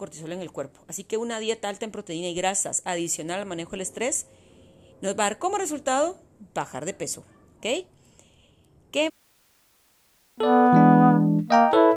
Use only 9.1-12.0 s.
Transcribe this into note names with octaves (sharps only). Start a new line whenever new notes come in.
B3 A4 D5
E3 G#3 D4
A#3 D#5 G5 A#5
E4 A4 B4 C#5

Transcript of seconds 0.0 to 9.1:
cortisol en el cuerpo. Así que una dieta alta en proteína y grasas adicional al manejo del estrés nos va a dar como resultado bajar de peso. ¿Ok? ¿Qué